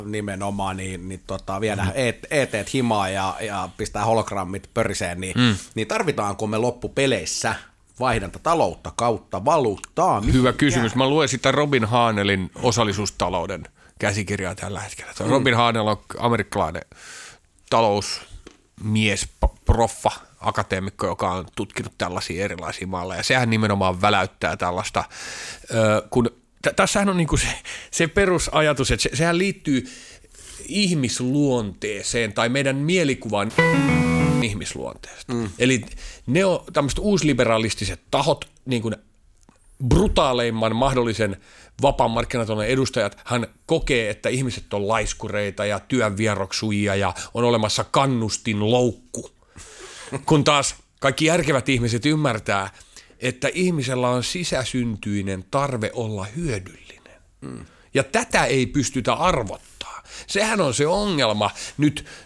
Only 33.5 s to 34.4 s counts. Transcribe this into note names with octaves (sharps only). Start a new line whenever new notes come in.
E3 B4
D3 C#4
E2 B3
E2
D3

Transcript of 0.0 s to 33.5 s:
nimenomaan, niin, niin tota, viedä mm. ET e himaa ja, ja pistää hologrammit pöriseen, niin, mm. niin tarvitaanko me loppupeleissä vaihdanta taloutta kautta valuuttaa? Hyvä kysymys. Mä luen sitä Robin Haanelin osallisuustalouden käsikirjaa tällä hetkellä. Mm. Robin Haanel on amerikkalainen talousmies, proffa, akateemikko, joka on tutkinut tällaisia erilaisia malleja. Sehän nimenomaan väläyttää tällaista, kun tässähän on niinku se, se perusajatus, että se, sehän liittyy ihmisluonteeseen tai meidän mielikuvaan